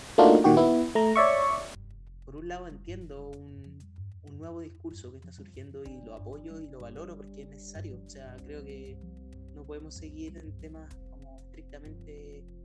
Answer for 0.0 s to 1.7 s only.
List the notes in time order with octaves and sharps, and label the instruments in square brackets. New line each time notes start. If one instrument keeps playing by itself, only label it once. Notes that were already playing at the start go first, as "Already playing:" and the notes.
[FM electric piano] A3 A#3 D4 D#4 F4 F#4
A#2 D#3 F#4 G4
B3 E4
A3 A#5
C#5 D5 E5 C#6